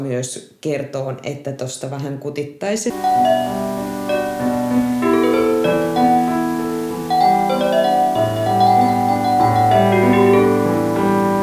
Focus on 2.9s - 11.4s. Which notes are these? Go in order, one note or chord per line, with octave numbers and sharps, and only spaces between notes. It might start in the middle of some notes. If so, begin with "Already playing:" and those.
Already playing: G3 D4 F#4
F#5
B2
E5
G3
D4
F#4 D5
B2
B3
E4 G4
A4
B4
A4 C5
E3 D5
B3 F#5
E4
A4
E3
F#5
G3 G5
B3 C5
D5
E5
D4 F#5
A2 E5
E5
G3 F#5
F#5
G5
B3 G5
F#5
D4 G5
F#5
A2 G5
F#5
G3 E5
F#4
B3
G4
G4
D4 A4
E3
G3